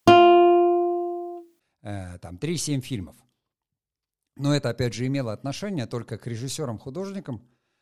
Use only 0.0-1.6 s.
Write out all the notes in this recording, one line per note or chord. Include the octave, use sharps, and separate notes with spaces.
F4